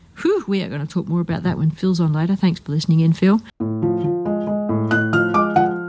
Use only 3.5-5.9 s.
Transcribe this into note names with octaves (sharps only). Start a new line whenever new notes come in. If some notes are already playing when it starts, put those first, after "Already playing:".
A2
F3
F3
G#3
G#3
A2
A2 F#6
F3 F6
G#3 D6
F3 F#5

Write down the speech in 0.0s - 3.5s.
Whew, we are going to talk more about that when Phil's on later. Thanks for listening in, Phil.